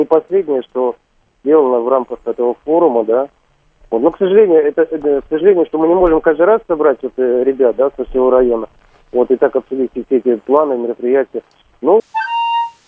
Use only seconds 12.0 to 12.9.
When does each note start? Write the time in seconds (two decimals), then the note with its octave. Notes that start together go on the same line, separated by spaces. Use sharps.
12.15 A5
12.20 G6
12.26 A#5